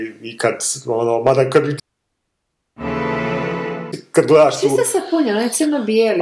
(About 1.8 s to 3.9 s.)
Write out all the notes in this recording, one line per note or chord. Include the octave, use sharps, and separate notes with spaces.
D#2 C#3 E3 F3 A4 B4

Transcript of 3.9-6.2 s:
kad gledaš tu, Čisto sa punja, ono je crno-bijeli.